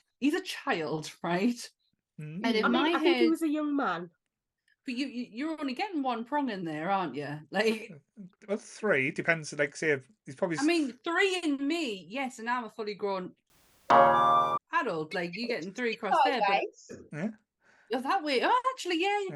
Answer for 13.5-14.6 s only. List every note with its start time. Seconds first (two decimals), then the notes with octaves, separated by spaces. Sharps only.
13.90 D#2 A#2 C#3 C#5
14.12 D6